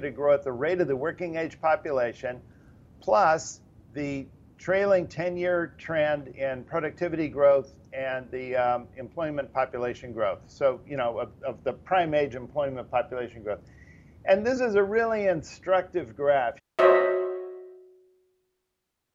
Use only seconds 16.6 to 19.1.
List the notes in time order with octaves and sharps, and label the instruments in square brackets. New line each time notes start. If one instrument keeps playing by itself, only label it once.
[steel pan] F#4 C5 C#5 D#5 E5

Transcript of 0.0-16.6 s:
to grow at the rate of the working age population plus the trailing 10 year trend in productivity growth and the um, employment population growth. So, you know, of, of, the prime age employment population growth. And this is a really instructive graph.